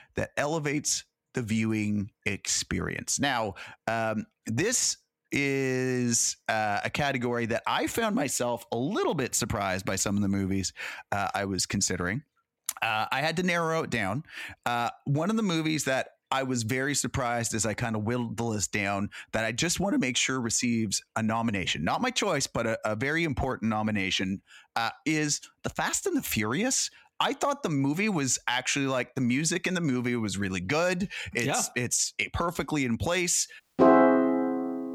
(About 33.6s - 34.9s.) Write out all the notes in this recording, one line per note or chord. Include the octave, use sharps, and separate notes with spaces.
C4 E4 F#4 G#4 C5 E5